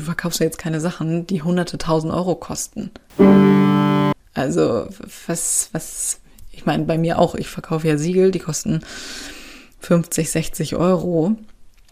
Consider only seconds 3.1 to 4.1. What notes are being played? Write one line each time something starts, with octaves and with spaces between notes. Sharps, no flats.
D3 G3